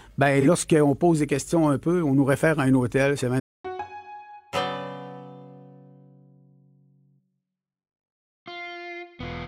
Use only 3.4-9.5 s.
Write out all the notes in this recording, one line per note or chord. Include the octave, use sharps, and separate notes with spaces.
F#4
G#5
C#3 F#3 B3 D5 G5
F4
E1 B3 F4